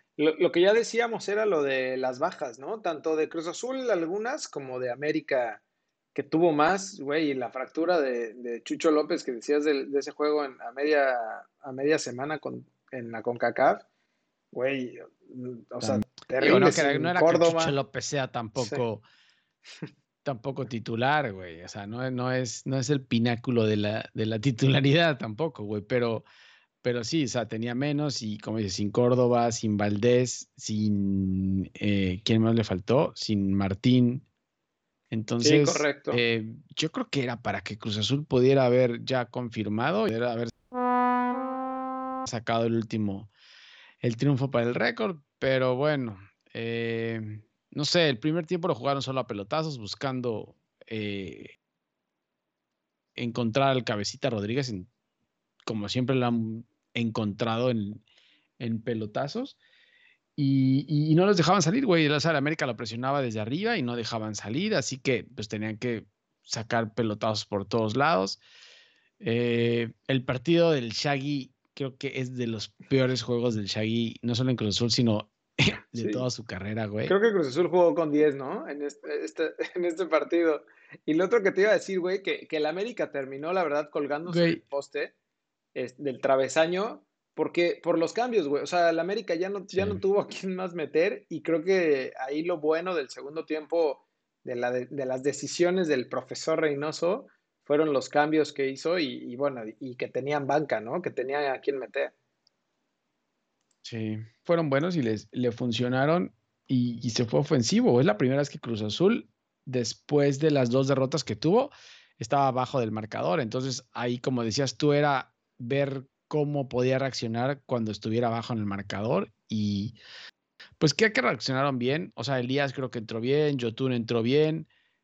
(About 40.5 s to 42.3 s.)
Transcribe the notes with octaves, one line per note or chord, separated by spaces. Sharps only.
B3
C4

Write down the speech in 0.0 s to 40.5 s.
Lo, que ya decíamos era lo de las bajas, ¿no? Tanto de Cruz Azul algunas como de América, que tuvo más, güey, y la fractura de, Chucho López que decías de, ese juego en, a, media, a media semana con, en la CONCACAF, güey, o sea, terrible. No, que, no era que Chucho López sea tampoco... tampoco titular, güey. O sea, no, no, es, no es el pináculo de la, de la titularidad tampoco, güey. Pero, pero sí, o sea, tenía menos y, como dices, sin Córdoba, sin Valdés, sin. Eh, ¿Quién más le faltó? Sin Martín. Entonces, sí, correcto. Eh, yo creo que era para que Cruz Azul pudiera haber ya confirmado, pudiera haber